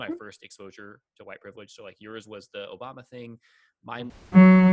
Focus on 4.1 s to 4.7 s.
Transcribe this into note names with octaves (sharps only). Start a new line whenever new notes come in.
F#3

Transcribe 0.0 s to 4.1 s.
my first exposure to white privilege. So, like yours was the Obama thing, mine